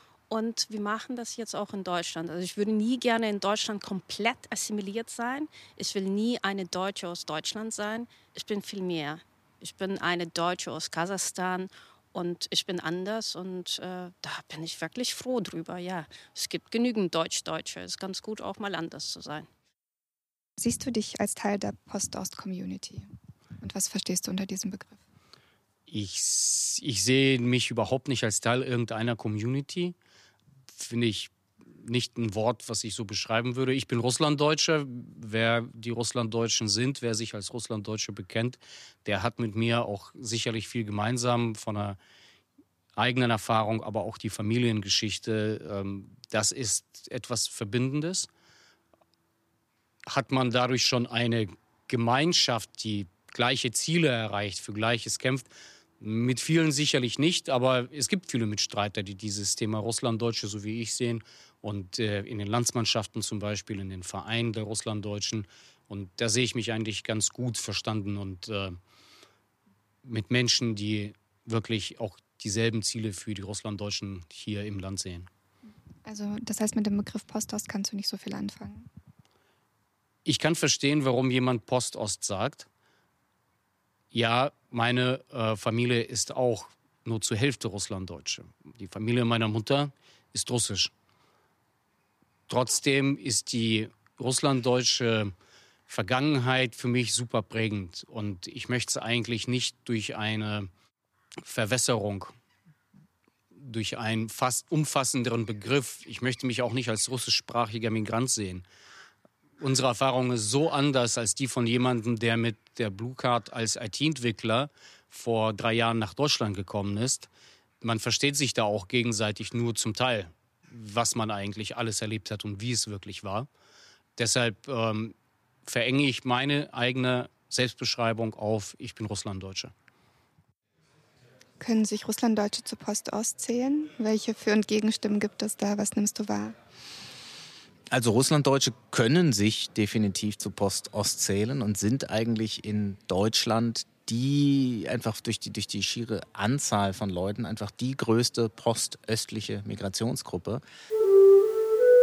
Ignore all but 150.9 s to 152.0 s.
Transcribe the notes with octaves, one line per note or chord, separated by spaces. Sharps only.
A4
G4
A4
B4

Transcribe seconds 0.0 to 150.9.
Und wir machen das jetzt auch in Deutschland. Also ich würde nie gerne in Deutschland komplett assimiliert sein. Ich will nie eine Deutsche aus Deutschland sein. Ich bin viel mehr. Ich bin eine Deutsche aus Kasachstan und ich bin anders und äh, da bin ich wirklich froh drüber. Ja, es gibt genügend Deutsch-Deutsche. Es ist ganz gut, auch mal anders zu sein. Siehst du dich als Teil der Post-Ost-Community? Und was verstehst du unter diesem Begriff? Ich, ich sehe mich überhaupt nicht als Teil irgendeiner Community. Finde ich nicht ein Wort, was ich so beschreiben würde. Ich bin Russlanddeutscher. Wer die Russlanddeutschen sind, wer sich als Russlanddeutsche bekennt, der hat mit mir auch sicherlich viel gemeinsam von einer eigenen Erfahrung, aber auch die Familiengeschichte. Ähm, das ist etwas Verbindendes. Hat man dadurch schon eine Gemeinschaft, die gleiche Ziele erreicht, für Gleiches kämpft, mit vielen sicherlich nicht, aber es gibt viele Mitstreiter, die dieses Thema Russlanddeutsche, so wie ich, sehen. Und äh, in den Landsmannschaften zum Beispiel, in den Vereinen der Russlanddeutschen. Und da sehe ich mich eigentlich ganz gut verstanden und äh, mit Menschen, die wirklich auch dieselben Ziele für die Russlanddeutschen hier im Land sehen. Also das heißt, mit dem Begriff Postost kannst du nicht so viel anfangen. Ich kann verstehen, warum jemand Postost sagt ja, meine äh, Familie ist auch nur zur Hälfte Russlanddeutsche. Die Familie meiner Mutter ist russisch. Trotzdem ist die russlanddeutsche Vergangenheit für mich super prägend und ich möchte es eigentlich nicht durch eine Verwässerung, durch einen fast umfassenderen Begriff, ich möchte mich auch nicht als russischsprachiger Migrant sehen, unsere Erfahrung ist so anders als die von jemandem, der mit der Blue Card als IT-Entwickler vor drei Jahren nach Deutschland gekommen ist. Man versteht sich da auch gegenseitig nur zum Teil, was man eigentlich alles erlebt hat und wie es wirklich war. Deshalb ähm, verenge ich meine eigene Selbstbeschreibung auf, ich bin Russlanddeutscher. Können sich Russlanddeutsche zu Post auszählen? Welche Für- und Gegenstimmen gibt es da? Was nimmst du wahr? Also Russlanddeutsche können sich definitiv zu Post-Ost zählen und sind eigentlich in Deutschland die einfach durch die, durch die schiere Anzahl von Leuten einfach die größte postöstliche Migrationsgruppe.